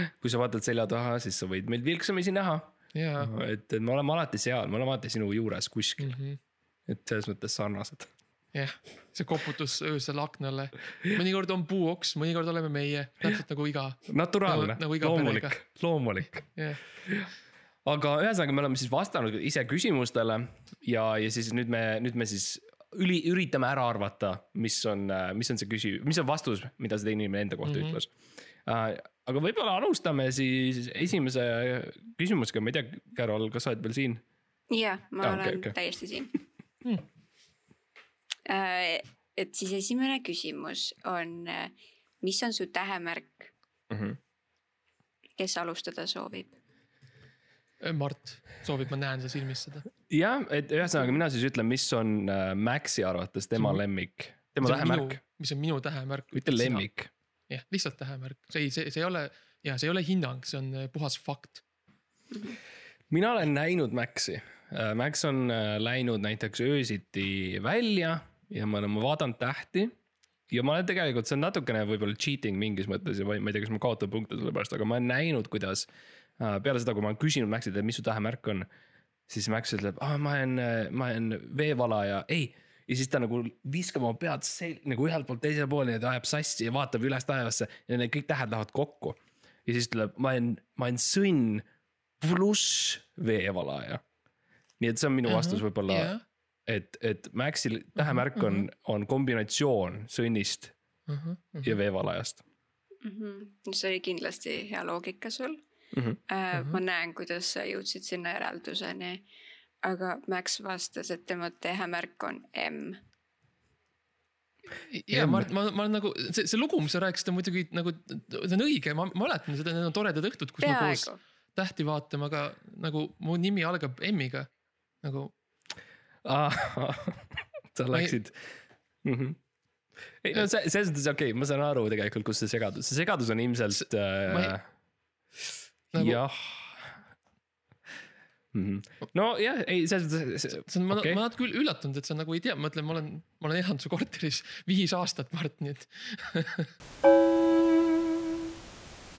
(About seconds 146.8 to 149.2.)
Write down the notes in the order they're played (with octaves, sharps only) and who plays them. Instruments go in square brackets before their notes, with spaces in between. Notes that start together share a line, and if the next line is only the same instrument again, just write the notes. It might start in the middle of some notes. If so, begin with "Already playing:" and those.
[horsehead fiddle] E4 [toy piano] C#5 G#5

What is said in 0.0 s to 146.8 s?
kui sa vaatad selja taha, siis sa võid meid vilksamisi näha. Ja. et, et me oleme alati seal, me oleme alati sinu juures kuskil mm. -hmm. Et selles mõttes sarnased. jah, see koputus öösel aknale, mõnikord on puuoks, mõnikord oleme meie, täpselt nagu iga. naturaalne nagu, nagu loomulik, loomulik yeah. aga ühesõnaga, me oleme siis vastanud ise küsimustele ja, ja siis nüüd me, nüüd me siis üli, üritame ära arvata, mis on, mis on see küsi-, mis on vastus, mida see teine inimene enda kohta mm -hmm. ütles uh,. aga võib-olla alustame siis esimese küsimusega, ma ei tea, Carol, kas sa oled veel siin? jah, ma ah, olen okay, okay. täiesti siin hmm.. Uh, et siis esimene küsimus on, mis on su tähemärk mm? -hmm. kes alustada soovib? Mart soovib, ma näen sa silmis seda. jah, et ühesõnaga mina siis ütlen, mis on Maxi arvates tema lemmik, tema tähemärk. mis on minu tähemärk? ütle lemmik. jah, lihtsalt tähemärk, see ei, see, see ei ole ja see ei ole hinnang, see on puhas fakt. mina olen näinud Maxi, Max on läinud näiteks öösiti välja ja me oleme vaadanud tähti. ja ma olen tegelikult, see on natukene võib-olla cheating mingis mõttes ja ma ei tea, kas ma kaotan punkte selle pärast, aga ma olen näinud, kuidas peale seda, kui ma olen küsinud Maxilt, et mis su tähemärk on, siis Max ütleb, aa, ma olen, ma olen veevalaja, ei. ja siis ta nagu viskab oma pead sel-, nagu ühelt poolt teisele poole ja ta ajab sassi ja vaatab üles taevasse ja need kõik tähed lähevad kokku. ja siis tuleb, ma olen, ma olen sõnn pluss veevalaja. Nii et see on minu vastus Ahah, võib-olla jah. et, et Maxil tähemärk on, on kombinatsioon sõnnist ja veevalajast see oli kindlasti hea loogika sul mm. -hmm. äh,. ma näen, kuidas sa jõudsid sinna järelduseni. aga Max vastas, et tema tähemärk on M. ja ma, ma, ma nagu see, see lugu, mis sa rääkisid, on muidugi nagu, see on õige, ma mäletan seda, need on toredad õhtud, kus me koos peaaegu. tähti vaatame, aga nagu mu nimi algab M-iga. Nagu sa läksid mm. -hmm. ei no see, selles mõttes okei okay,, ma saan aru tegelikult, kus see segadus, see segadus on ilmselt äh, nagu- jah mm -hmm. nojah, ei selles mõttes. see on, ma okay., ma natuke üll- üllatunud, et sa nagu ei tea, ma mõtlen, ma olen, ma olen elanud su korteris viis aastat, Mart, nii et